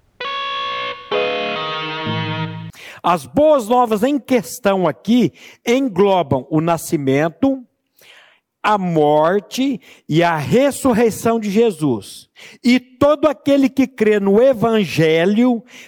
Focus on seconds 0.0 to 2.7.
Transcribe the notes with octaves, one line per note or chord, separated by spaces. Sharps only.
B4 C#5
A3 G#4 B4 D#5 F5
D#3
A2 E3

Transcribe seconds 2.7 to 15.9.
As boas novas em questão aqui englobam o nascimento, a morte e a ressurreição de Jesus. E todo aquele que crê no Evangelho